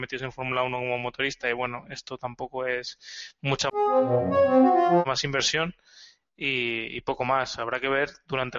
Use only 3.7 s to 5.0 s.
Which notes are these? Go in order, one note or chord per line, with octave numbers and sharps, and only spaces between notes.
G#4
C4
B2
F#2
C#5
C4
F#4
F4
F3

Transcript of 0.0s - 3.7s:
metidos en Fórmula 1 como motorista y bueno, esto tampoco es mucha